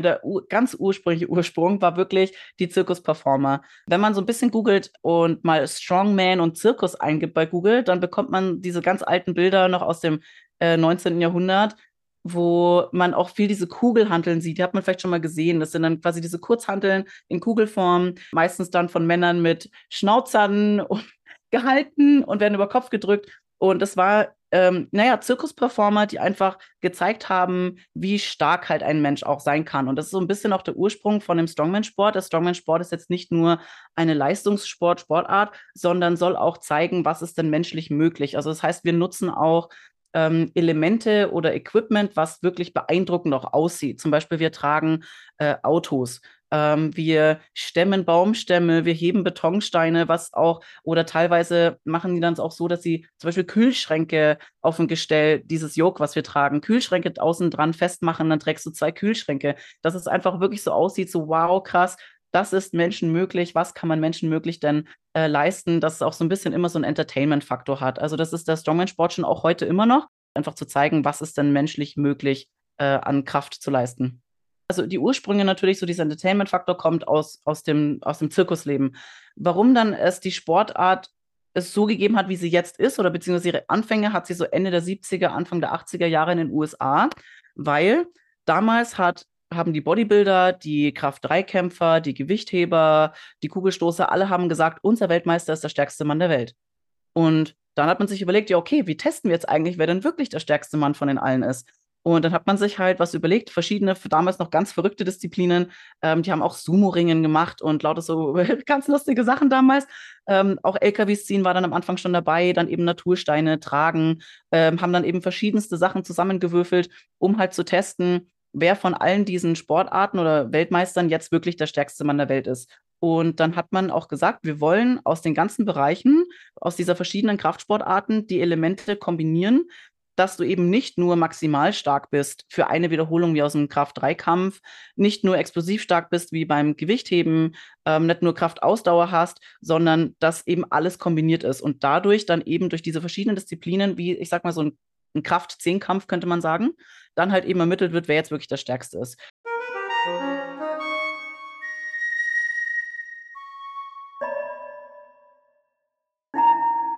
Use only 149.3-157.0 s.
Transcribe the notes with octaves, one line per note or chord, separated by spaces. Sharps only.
A#4
B4
G4
A#5
F3
C#4
D#4
C#6
A#6
C#6
D5 D#5 B5
D#4 E4 F#5 A#5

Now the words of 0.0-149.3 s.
Der ganz ursprüngliche Ursprung war wirklich die Zirkusperformer. Wenn man so ein bisschen googelt und mal Strongman und Zirkus eingibt bei Google, dann bekommt man diese ganz alten Bilder noch aus dem äh, 19. Jahrhundert wo man auch viel diese Kugelhanteln sieht. Die hat man vielleicht schon mal gesehen. Das sind dann quasi diese Kurzhanteln in Kugelform, meistens dann von Männern mit Schnauzern gehalten und werden über Kopf gedrückt. Und das war, ähm, naja, Zirkusperformer, die einfach gezeigt haben, wie stark halt ein Mensch auch sein kann. Und das ist so ein bisschen auch der Ursprung von dem Strongman-Sport. Der Strongman-Sport ist jetzt nicht nur eine Leistungssport, Sportart, sondern soll auch zeigen, was ist denn menschlich möglich. Also das heißt, wir nutzen auch ähm, Elemente oder Equipment, was wirklich beeindruckend auch aussieht. Zum Beispiel, wir tragen äh, Autos, ähm, wir stemmen Baumstämme, wir heben Betonsteine, was auch, oder teilweise machen die dann auch so, dass sie zum Beispiel Kühlschränke auf dem Gestell, dieses Jog, was wir tragen, Kühlschränke außen dran festmachen, dann trägst du zwei Kühlschränke. Dass es einfach wirklich so aussieht, so wow, krass, das ist Menschen möglich, was kann man Menschen möglich denn äh, leisten, dass es auch so ein bisschen immer so einen Entertainment-Faktor hat. Also das ist der Strongman-Sport schon auch heute immer noch, einfach zu zeigen, was ist denn menschlich möglich äh, an Kraft zu leisten. Also die Ursprünge natürlich, so dieser Entertainment-Faktor kommt aus, aus, dem, aus dem Zirkusleben. Warum dann es die Sportart es so gegeben hat, wie sie jetzt ist, oder beziehungsweise ihre Anfänge hat sie so Ende der 70er, Anfang der 80er Jahre in den USA, weil damals hat haben die Bodybuilder, die Kraft-3-Kämpfer, die Gewichtheber, die Kugelstoßer, alle haben gesagt, unser Weltmeister ist der stärkste Mann der Welt. Und dann hat man sich überlegt, ja, okay, wie testen wir jetzt eigentlich, wer denn wirklich der stärkste Mann von den allen ist? Und dann hat man sich halt was überlegt, verschiedene, damals noch ganz verrückte Disziplinen. Ähm, die haben auch Sumo-Ringen gemacht und lauter so ganz lustige Sachen damals. Ähm, auch LKWs ziehen war dann am Anfang schon dabei, dann eben Natursteine tragen, ähm, haben dann eben verschiedenste Sachen zusammengewürfelt, um halt zu testen, wer von allen diesen Sportarten oder Weltmeistern jetzt wirklich der stärkste Mann der Welt ist. Und dann hat man auch gesagt, wir wollen aus den ganzen Bereichen, aus dieser verschiedenen Kraftsportarten die Elemente kombinieren, dass du eben nicht nur maximal stark bist für eine Wiederholung wie aus dem Kraft-3-Kampf, nicht nur explosiv stark bist wie beim Gewichtheben, ähm, nicht nur Kraftausdauer hast, sondern dass eben alles kombiniert ist und dadurch dann eben durch diese verschiedenen Disziplinen, wie ich sag mal so ein, ein Kraft-10-Kampf könnte man sagen, dann halt eben ermittelt wird, wer jetzt wirklich der Stärkste ist.